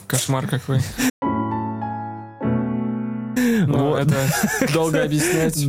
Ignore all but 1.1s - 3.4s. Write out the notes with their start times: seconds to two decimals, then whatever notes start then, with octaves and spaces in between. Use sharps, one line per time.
1.22 A2 F#3 A3 C#4 B5
1.51 A5
1.82 G#5
2.41 B2 A3 C#4